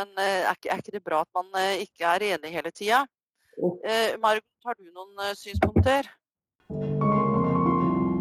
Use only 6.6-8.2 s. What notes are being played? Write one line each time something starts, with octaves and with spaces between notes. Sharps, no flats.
G1
G1
C#2 C#6
C6
A#3
F2 C6
C6
F2
C#6
F3 C6
C2